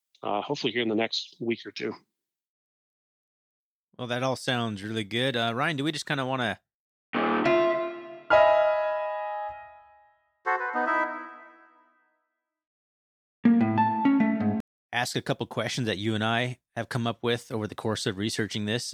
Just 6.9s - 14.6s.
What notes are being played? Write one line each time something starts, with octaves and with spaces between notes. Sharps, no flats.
A#2 D#3
F4 E5
D#5 E5 G#5 B5 F6
F#4 A4 C5
B4
B3 D#4
D#4 E4 E5
A#3
A2
A5
C#4
A3
G#2